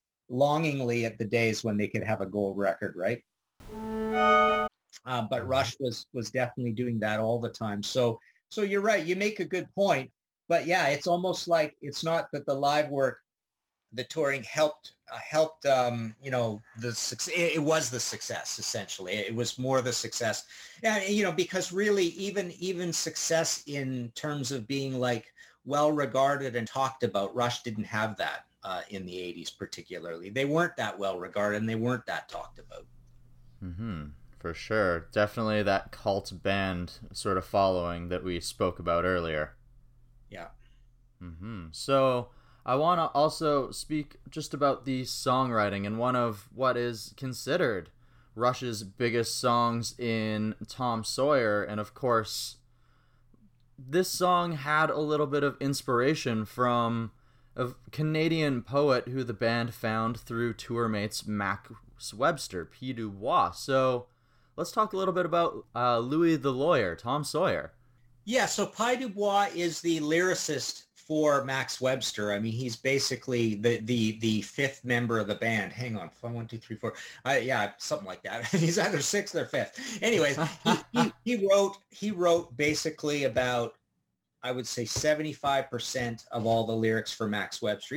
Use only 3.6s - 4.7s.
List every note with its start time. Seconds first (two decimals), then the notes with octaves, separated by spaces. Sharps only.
3.73 A3 A4
4.13 D#5 F#5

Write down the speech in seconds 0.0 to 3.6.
longingly at the days when they could have a gold record, right?